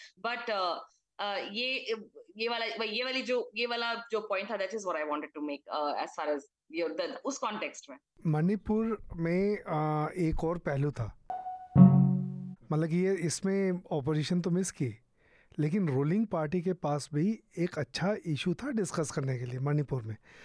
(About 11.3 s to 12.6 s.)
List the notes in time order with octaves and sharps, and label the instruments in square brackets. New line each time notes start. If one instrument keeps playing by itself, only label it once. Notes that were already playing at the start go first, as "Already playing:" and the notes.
Already playing: [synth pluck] F#5
C#3 F#3